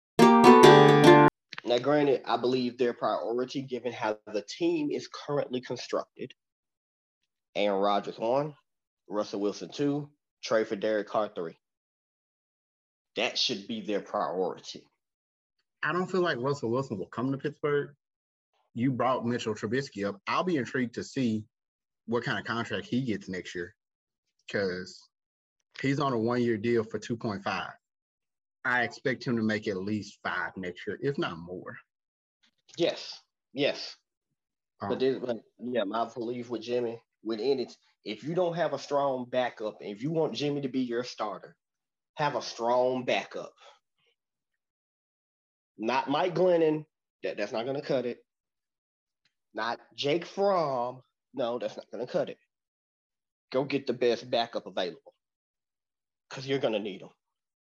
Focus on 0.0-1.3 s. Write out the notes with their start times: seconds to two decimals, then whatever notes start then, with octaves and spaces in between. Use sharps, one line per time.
0.19 A#3 G4
0.44 B3 F#4 A4
0.63 D3 A3 G4 G#4
0.88 G4
1.04 D4 F4